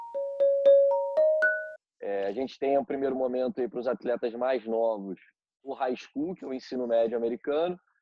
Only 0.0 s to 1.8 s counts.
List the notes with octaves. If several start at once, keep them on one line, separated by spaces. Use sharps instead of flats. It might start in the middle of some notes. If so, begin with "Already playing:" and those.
Already playing: A#5
C#5
C#5
C#5
A#5
D#5
F#6